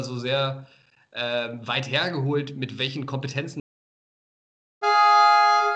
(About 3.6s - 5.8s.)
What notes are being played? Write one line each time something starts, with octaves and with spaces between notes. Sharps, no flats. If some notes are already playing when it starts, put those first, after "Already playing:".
G#4 F5 G#5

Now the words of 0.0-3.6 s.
so sehr äh, weit hergeholt, mit welchen Kompetenzen